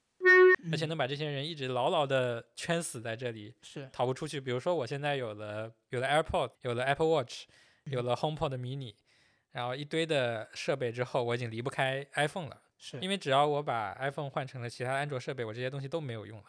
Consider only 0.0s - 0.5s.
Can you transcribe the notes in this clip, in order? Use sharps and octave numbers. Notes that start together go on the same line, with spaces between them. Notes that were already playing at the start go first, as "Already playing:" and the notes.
F#4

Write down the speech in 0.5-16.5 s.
而且嗯能把这些人一直牢牢的圈死在这里，是逃不出去。比如说我现在有了有了 AirPod，有了 Apple Watch，有嗯了 HomePod mini，然后一堆的设备之后，我已经离不开 iPhone 了。是，因为只要我把 iPhone 换成了其他安卓设备，我这些东西都没有用了。